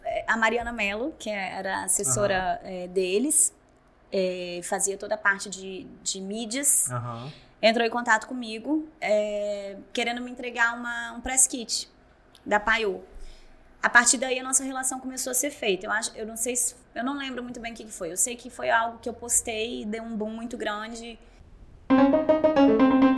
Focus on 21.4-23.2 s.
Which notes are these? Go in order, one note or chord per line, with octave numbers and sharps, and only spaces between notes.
C4
C#4
D#4
D#4
D#4
C#4
A3
C4
C4
C4